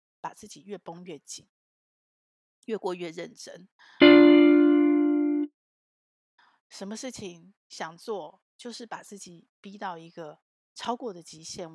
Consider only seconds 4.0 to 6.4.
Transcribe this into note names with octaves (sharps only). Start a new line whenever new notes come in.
D4 F4 D5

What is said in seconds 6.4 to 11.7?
什么事情想做，就是把自己逼到一个超过的极限。